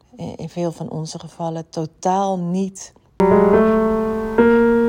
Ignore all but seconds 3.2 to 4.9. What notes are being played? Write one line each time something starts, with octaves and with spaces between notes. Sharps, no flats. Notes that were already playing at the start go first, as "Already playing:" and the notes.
Already playing: F#3 G3
G#3
A3
A#3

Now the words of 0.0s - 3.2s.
in veel van onze gevallen totaal niet